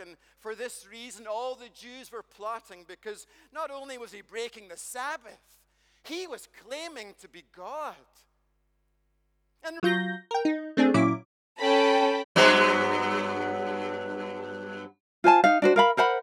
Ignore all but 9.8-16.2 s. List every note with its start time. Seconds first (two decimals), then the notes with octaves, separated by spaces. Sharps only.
9.83 F#3 F4 G6 A#6
10.31 A#4 G5
10.45 D#4
10.77 A3 C4 D4 G#4
10.94 A#2 F#3 C#4 E4 D6
11.59 C#4 A4 G5 A5 B5
12.36 G2 F#3 B3
15.24 F4 C5 G#5 A5
15.44 D#4 F5
15.62 D4 F#4 C5
15.76 A#4 F5 B5
15.97 A#4 C5 F#5 B5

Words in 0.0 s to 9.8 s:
And for this reason, all the Jews were plotting because not only was he breaking the Sabbath, he was claiming to be God. And